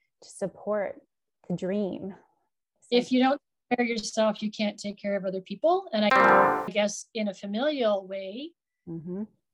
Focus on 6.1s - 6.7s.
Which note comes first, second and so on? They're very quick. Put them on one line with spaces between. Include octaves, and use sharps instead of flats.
C4 G3 A#2 F3 D3